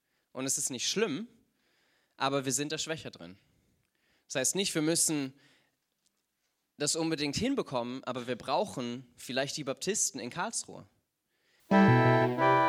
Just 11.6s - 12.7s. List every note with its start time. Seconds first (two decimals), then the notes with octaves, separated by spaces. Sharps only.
11.71 G3 E4 A4 E5 G5
11.88 B2
12.05 B2
12.21 B2
12.37 C3 E4 B4 D5 G5